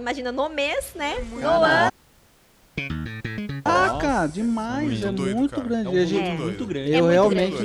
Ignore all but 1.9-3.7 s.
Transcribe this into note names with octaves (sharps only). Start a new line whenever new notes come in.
C#3
D#2
A2
A2
G#3
C#3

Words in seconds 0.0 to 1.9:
Imagina no mês, né? No Caraca.